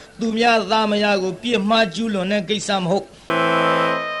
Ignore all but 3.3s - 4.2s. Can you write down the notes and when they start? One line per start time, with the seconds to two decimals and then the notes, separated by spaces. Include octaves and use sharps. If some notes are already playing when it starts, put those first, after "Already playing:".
Already playing: A2 E3 C4
3.52 D#5